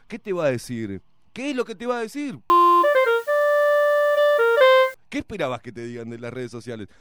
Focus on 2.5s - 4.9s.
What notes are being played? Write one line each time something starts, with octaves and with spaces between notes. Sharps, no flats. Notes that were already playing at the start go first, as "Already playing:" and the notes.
Already playing: F4
D5
C5
A#4
D5
D5
A#4
D5
C5